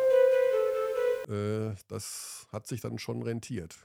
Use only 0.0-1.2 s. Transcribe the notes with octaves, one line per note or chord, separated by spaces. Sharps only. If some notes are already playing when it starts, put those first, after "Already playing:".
Already playing: C5
B4
B4
A4
A4
B4